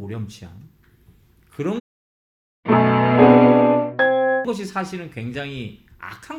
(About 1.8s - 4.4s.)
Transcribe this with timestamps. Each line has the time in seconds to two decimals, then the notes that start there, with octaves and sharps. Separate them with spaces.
2.68 F#2 B2 A3
3.19 B3 C4 D4 G#4
3.99 C4 G#6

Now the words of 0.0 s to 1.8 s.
모렴치한 그런